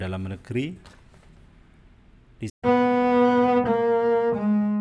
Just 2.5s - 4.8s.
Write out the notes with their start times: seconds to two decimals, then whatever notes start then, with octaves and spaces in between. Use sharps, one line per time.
2.65 B3
3.67 A#3
4.35 G#3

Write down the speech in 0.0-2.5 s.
dalam negeri. Di